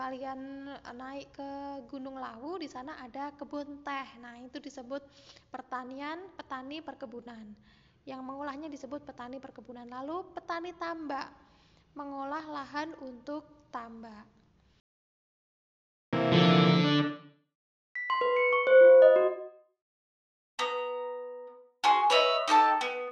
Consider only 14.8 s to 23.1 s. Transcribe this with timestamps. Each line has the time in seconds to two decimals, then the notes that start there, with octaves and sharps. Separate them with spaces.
16.13 C3 E3 A#3
16.32 D3 F3
16.84 D4
17.95 B6
18.10 C6
18.21 B4
18.36 C#7
18.53 C#6
18.67 C5
18.81 F4
19.02 D#5
19.16 F#4
20.59 B3 A#5
21.84 F#4 G#4 C6
22.10 B4 C#5 D#5 E5
22.48 D#4 G4 A4 A5
22.81 B3